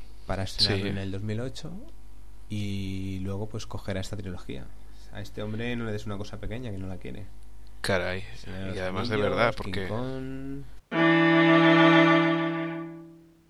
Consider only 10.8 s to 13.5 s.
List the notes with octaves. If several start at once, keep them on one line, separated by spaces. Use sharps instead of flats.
E3 D4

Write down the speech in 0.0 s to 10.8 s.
para estrenarlo Sí. en el 2008 y luego pues cogerá esta trilogía. A este hombre no le des una cosa pequeña que no la quiere. Caray. Y los además de verdad, porque Kong,